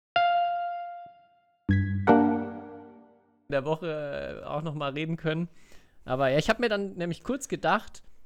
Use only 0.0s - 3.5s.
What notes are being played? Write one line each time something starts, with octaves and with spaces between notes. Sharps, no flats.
F5
G2 G#6 B6
A#3 D4 G4 A#4 F#5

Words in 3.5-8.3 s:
der Woche äh, auch noch mal reden können. Aber ja, ich habe mir dann nämlich kurz gedacht,